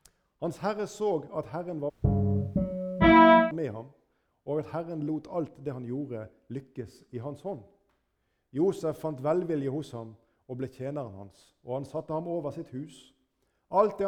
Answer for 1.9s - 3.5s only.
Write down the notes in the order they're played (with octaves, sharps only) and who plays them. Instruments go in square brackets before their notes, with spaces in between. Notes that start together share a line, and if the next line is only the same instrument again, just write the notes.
[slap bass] G2 C#3
F#3
[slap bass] F#3 A#3 [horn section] E4